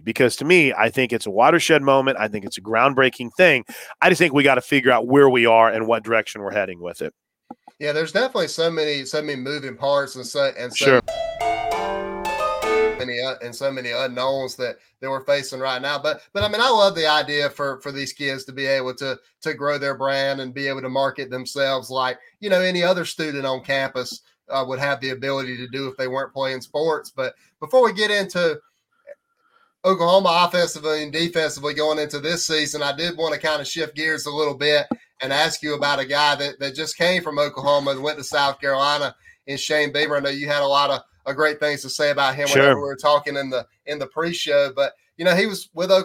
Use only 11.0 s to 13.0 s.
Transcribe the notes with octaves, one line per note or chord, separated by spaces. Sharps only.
E5
A2 F5 F#5 A#5
F3 G3
C#5 A5
C5 D#5
A3 B3 E4 A4